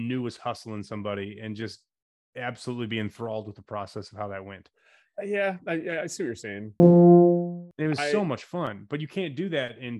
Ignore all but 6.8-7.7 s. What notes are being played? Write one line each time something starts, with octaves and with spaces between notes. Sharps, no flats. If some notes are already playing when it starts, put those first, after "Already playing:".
Already playing: F3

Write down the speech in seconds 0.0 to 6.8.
knew was hustling somebody and just absolutely be enthralled with the process of how that went uh, Yeah. I, I see what you're saying.